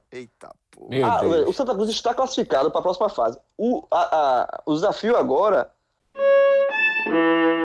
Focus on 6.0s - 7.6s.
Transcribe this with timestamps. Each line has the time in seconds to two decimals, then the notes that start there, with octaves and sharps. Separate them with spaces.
6.16 C#5
6.72 A5
7.09 E3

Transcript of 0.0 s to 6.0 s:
Eita, pô. Ah, o Santa Cruz está classificado para a próxima fase. O, a, a, o desafio agora